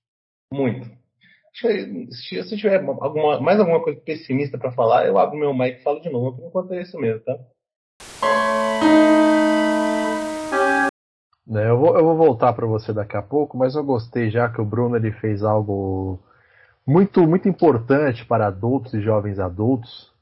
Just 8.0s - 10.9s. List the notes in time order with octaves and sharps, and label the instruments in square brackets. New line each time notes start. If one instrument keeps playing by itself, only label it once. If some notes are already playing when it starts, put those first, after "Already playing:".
[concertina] A3 B5 [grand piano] C#5 C6
[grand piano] D#4
[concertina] C#4 G4 G#5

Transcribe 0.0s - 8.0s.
Muito. Se, se tiver alguma, mais alguma coisa pessimista para falar, eu abro meu mic e falo de novo. Por enquanto é isso mesmo, tá?